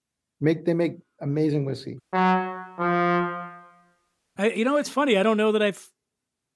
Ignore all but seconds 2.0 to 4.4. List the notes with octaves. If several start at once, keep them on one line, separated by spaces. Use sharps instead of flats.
F#3
F3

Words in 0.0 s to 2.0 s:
Make they make amazing whiskey.